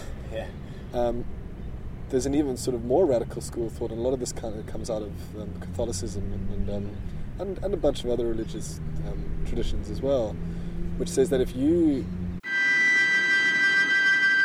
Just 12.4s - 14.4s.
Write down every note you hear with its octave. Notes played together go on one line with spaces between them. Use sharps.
G6 B6